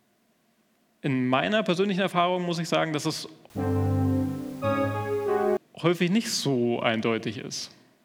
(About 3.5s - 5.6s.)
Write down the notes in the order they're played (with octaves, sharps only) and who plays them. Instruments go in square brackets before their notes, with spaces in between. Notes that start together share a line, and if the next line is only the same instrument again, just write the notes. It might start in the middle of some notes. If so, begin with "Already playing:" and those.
[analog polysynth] G2 D3 C4
G#2 C#4 C#5 D#6
G#4
G#3 F#4 G4